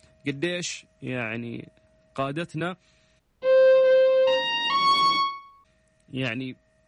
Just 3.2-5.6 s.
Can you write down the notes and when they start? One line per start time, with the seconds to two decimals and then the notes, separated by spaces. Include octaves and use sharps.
3.45 C5
3.86 C5
4.27 A#5
4.70 C#6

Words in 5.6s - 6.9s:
يعني